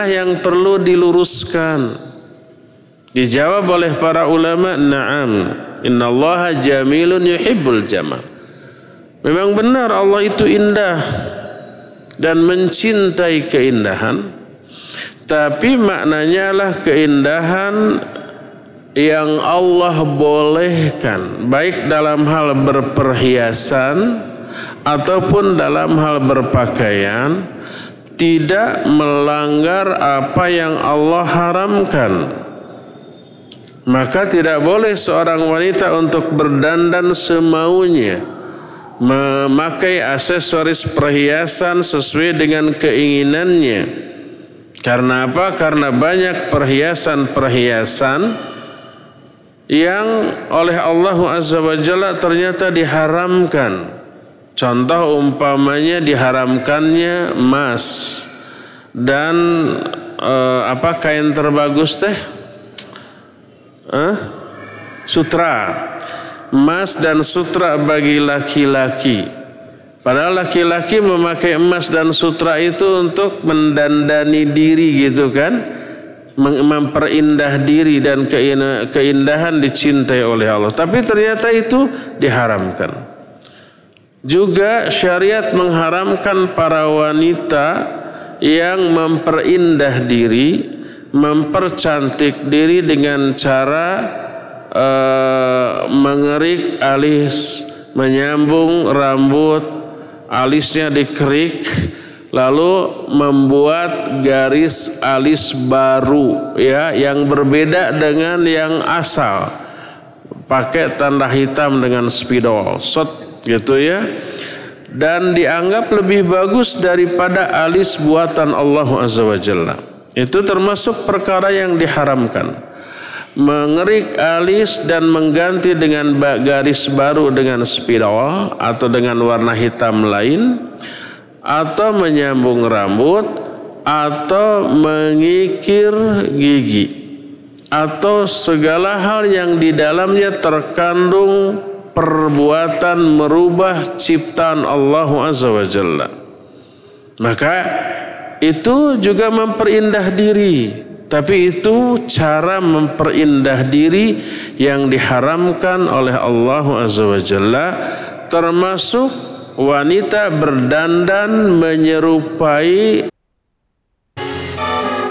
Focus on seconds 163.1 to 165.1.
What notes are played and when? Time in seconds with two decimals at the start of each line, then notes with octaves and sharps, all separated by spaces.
164.17 C3 C#4 F#4 G#4 A4
164.33 F2
164.58 B3 A4 D5 D#5 D6
164.83 G3 B3 C4 F#4 G#4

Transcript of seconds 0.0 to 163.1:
yang perlu diluruskan. Dijawab oleh para ulama, "Na'am, innallaha jamilun yuhibbul jamal." Memang benar Allah itu indah dan mencintai keindahan tapi maknanya lah keindahan yang Allah bolehkan baik dalam hal berperhiasan ataupun dalam hal berpakaian tidak melanggar apa yang Allah haramkan maka tidak boleh seorang wanita untuk berdandan semaunya memakai aksesoris perhiasan sesuai dengan keinginannya. Karena apa? Karena banyak perhiasan-perhiasan yang oleh Allah Azza wa Jalla ternyata diharamkan. Contoh umpamanya diharamkannya emas dan eh, apa kain terbagus teh? Eh? Sutra emas dan sutra bagi laki-laki. Padahal laki-laki memakai emas dan sutra itu untuk mendandani diri gitu kan. Memperindah diri dan keindahan dicintai oleh Allah. Tapi ternyata itu diharamkan. Juga syariat mengharamkan para wanita yang memperindah diri, mempercantik diri dengan cara uh, mengerik alis, menyambung rambut, alisnya dikerik, lalu membuat garis alis baru ya yang berbeda dengan yang asal. Pakai tanda hitam dengan spidol, shot gitu ya. Dan dianggap lebih bagus daripada alis buatan Allah Azza wa Jalla. Itu termasuk perkara yang diharamkan mengerik alis dan mengganti dengan garis baru dengan spiral atau dengan warna hitam lain atau menyambung rambut atau mengikir gigi atau segala hal yang di dalamnya terkandung perbuatan merubah ciptaan Allah Azza wa Jalla. Maka itu juga memperindah diri. Tapi itu cara memperindah diri yang diharamkan oleh Allah Azza termasuk wanita berdandan menyerupai